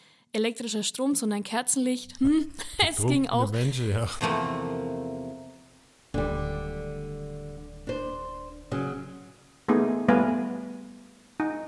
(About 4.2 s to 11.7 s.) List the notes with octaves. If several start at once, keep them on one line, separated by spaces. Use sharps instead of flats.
E2 C3 F3 A3 A#3
D1 D3 D#3 G3
D4 C5
C#3 F#3
A3 B3 D#4 G#4
G3 A3 B3 B4 F5 G#5
D#4